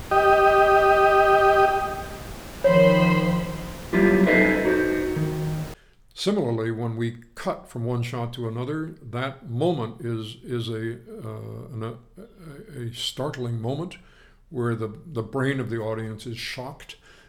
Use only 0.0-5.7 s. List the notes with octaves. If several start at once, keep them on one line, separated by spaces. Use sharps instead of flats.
G4 D#5
D#3 F3 C5 C#5 B5
F#3 G3 E4 F4 G4
D#4 A4 B4 C5 D#5 E5
D#4 F#4 C5
D#3